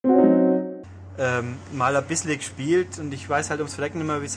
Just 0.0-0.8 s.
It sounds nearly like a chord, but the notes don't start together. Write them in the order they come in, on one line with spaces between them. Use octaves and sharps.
C4 F#4 C#4 D#4 F#3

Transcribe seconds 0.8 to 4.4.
ähm, mal ein bisschen gespielt und ich weiß halt ums Verrecken nicht mehr, wie es